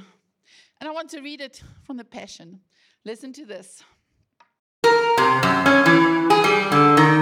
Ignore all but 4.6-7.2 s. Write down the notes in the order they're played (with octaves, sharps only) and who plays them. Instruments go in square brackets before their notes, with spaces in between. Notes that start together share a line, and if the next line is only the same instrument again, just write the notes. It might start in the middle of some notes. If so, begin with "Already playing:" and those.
[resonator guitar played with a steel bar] A#4
C3
F#2
C#4
E3
G#4
G3
D3
D#3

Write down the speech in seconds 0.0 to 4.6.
And I want to read it from the Passion. Listen to this.